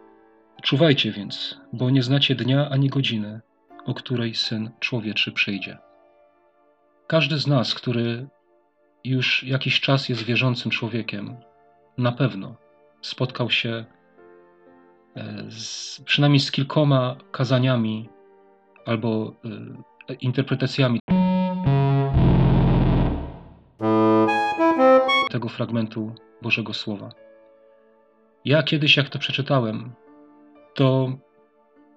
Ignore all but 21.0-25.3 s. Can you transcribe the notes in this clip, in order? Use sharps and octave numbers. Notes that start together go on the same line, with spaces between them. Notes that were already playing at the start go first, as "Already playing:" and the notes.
F#3
C#3
D1 D2 C3 F3
A2
G#5
E4
C4
C#6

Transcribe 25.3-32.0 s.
tego fragmentu Bożego Słowa. Ja kiedyś, jak to przeczytałem, to